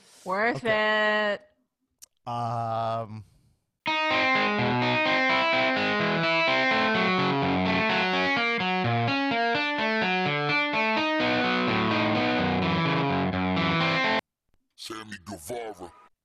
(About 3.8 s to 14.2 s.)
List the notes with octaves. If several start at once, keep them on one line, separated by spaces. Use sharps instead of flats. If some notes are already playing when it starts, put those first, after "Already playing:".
D#4
C4
G#3
B2
D#4
C4
E4
C4
G#3
E3
E4
C4
A3
F#3
C#3
F#2
A3
F#3
C#4
A#3
F#3
A#2
C#4
A#3
D4
A3
F#3
D3
D4
A3
D#4
B3
F#3
A2
D#4
B3
F#2
E3
C#3
F#2
F#2
E3
C4
A3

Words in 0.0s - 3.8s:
Worth it. Um,